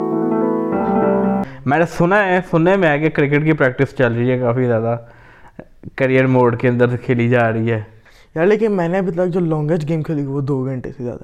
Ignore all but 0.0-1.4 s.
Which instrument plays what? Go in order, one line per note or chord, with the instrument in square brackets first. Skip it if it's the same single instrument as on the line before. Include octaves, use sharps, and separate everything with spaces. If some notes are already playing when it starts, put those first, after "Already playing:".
Already playing: [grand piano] E3 F#4 [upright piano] A3 B3
[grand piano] E3 [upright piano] A3
[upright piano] B3
A3
[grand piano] B3
[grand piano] C2 [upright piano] G3
[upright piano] A3
G3
A3
[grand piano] C2 [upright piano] G3
[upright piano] G3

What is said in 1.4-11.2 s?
میں نے سنا ہے سننے میں ہے کہ کرکٹ کی پریکٹس چل رہی ہے کافی زیادہ۔ کریئر موڈ کے اندر کھیلی جا رہی ہے۔ یار لیکن میں نے ابھی تک جو لانگیسٹ گیم کھیلی وہ دو گھنٹے سے زیادہ